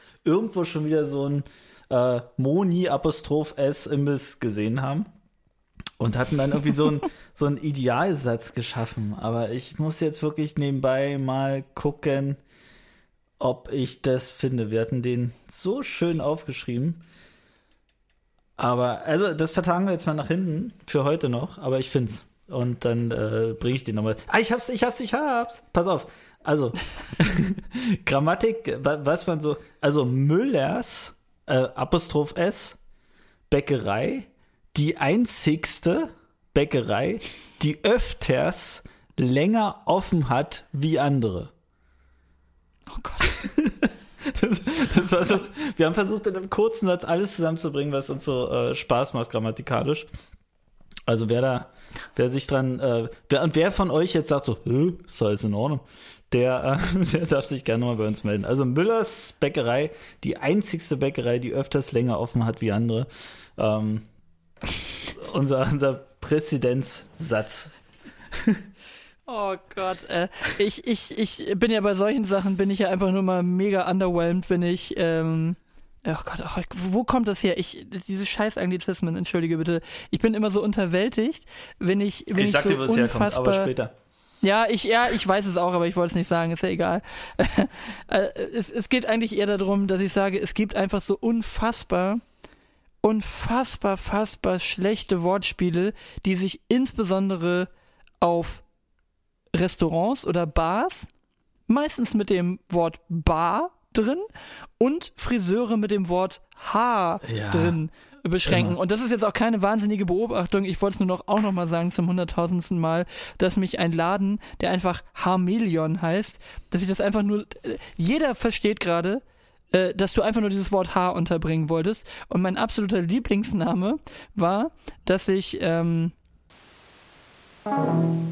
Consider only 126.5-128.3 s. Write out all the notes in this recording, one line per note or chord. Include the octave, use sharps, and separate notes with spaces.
G#3
C#4
D#3
B2
E3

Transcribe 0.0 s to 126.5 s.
irgendwo schon wieder so ein äh, Moni Apostroph S Imbiss gesehen haben und hatten dann irgendwie so ein so einen Idealsatz geschaffen. Aber ich muss jetzt wirklich nebenbei mal gucken, ob ich das finde. Wir hatten den so schön aufgeschrieben. Aber, also, das vertagen wir jetzt mal nach hinten für heute noch, aber ich find's. Und dann äh, bringe ich den nochmal. Ah, ich hab's, ich hab's, ich hab's. Pass auf. Also, Grammatik, wa- was man so, also Müllers, äh, Apostroph S, Bäckerei, die einzigste Bäckerei, die öfters länger offen hat wie andere. Oh Gott. Das, das war so, wir haben versucht, in einem kurzen Satz alles zusammenzubringen, was uns so äh, Spaß macht, grammatikalisch. Also wer da, wer sich dran, äh, wer, und wer von euch jetzt sagt so, ist alles in Ordnung, der, äh, der darf sich gerne mal bei uns melden. Also Müllers Bäckerei, die einzigste Bäckerei, die öfters länger offen hat wie andere. Ähm, unser, unser Präzedenzsatz. Oh Gott, äh, ich, ich, ich bin ja bei solchen Sachen, bin ich ja einfach nur mal mega underwhelmed, wenn ich, ähm, oh Gott, oh, wo kommt das her? Ich, diese scheiß Anglizismen, entschuldige bitte. Ich bin immer so unterwältigt, wenn ich, wenn ich, ich sag so dir, wo es herkommt, aber später. Ja, ich, ja, ich weiß es auch, aber ich wollte es nicht sagen, ist ja egal. Äh, es, es geht eigentlich eher darum, dass ich sage, es gibt einfach so unfassbar, unfassbar, fassbar schlechte Wortspiele, die sich insbesondere auf Restaurants oder Bars, meistens mit dem Wort Bar drin und Friseure mit dem Wort Haar Ja, drin beschränken. immer. Und das ist jetzt auch keine wahnsinnige Beobachtung. Ich wollte es nur noch auch noch mal sagen zum hunderttausendsten Mal, dass mich ein Laden, der einfach Harmelion heißt, dass ich das einfach nur, jeder versteht gerade, äh, dass du einfach nur dieses Wort Haar unterbringen wolltest. Und mein absoluter Lieblingsname war, dass ich, ähm,